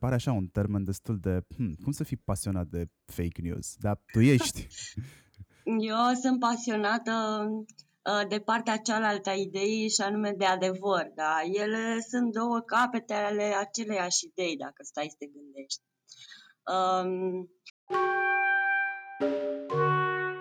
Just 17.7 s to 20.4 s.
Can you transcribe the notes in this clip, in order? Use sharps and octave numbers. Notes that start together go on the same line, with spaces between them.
F#4 G#4 G5 C#6
C#4 G#4 D5
D3 F#4 A#4 C6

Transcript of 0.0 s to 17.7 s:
pare așa un termen destul de, hmm, cum să fii pasionat de fake news, dar tu ești. Eu sunt pasionată uh, de partea cealaltă a ideii și anume de adevăr, da? Ele sunt două capete ale aceleiași idei, dacă stai să te gândești. Um,